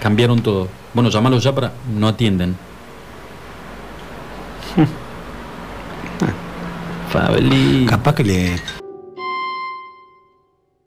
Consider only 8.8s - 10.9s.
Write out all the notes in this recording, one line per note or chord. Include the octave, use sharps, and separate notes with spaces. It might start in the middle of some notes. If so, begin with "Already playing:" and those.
Already playing: F#4 G4
F#4
F#4 C6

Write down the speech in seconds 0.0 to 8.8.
Cambiaron todo. Bueno, llamalos ya para. No atienden. Capaz que le.